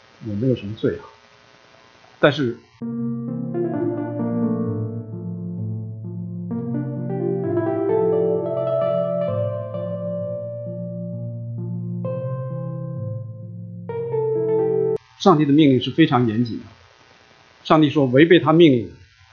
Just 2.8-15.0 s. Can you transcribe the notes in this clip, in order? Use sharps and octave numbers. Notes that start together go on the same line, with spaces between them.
C3 A#3
E3 C4
F4
E4
A#2 D4
D4
F3 A#3
A3
A2
F3
A2
F3
C3 A#3
D4
F3
G4
F4
A2 E4
F4
E4
G4
F3 A4
D5
C3
E5
D5
E5
F3 D5
D5
A2 C5
F3 D5
A#2
F3
A#2
F3
C3 C5
E3
A2
F3
C3 A#4
A4
F3 E4
A4
G4